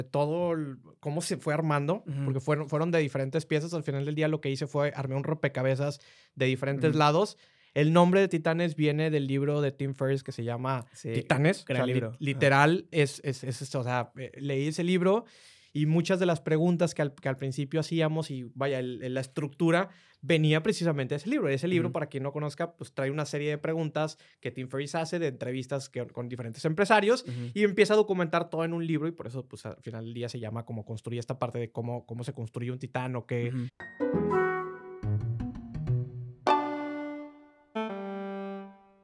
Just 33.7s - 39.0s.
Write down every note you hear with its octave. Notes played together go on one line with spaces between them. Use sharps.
A#6
C4 D4 B4
E2 G#3 G#4
F#4 B5 E6
G#2
A#2
B3
A#3
D#3
B2
D4 F#4 D5 A5
A3
G3